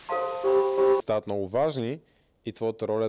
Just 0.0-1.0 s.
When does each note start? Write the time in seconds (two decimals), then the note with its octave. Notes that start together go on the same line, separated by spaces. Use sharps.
0.09 A4 C5 F5 A5 C6
0.44 G4 C5 G5 B5
0.78 G4 C5 G5 B5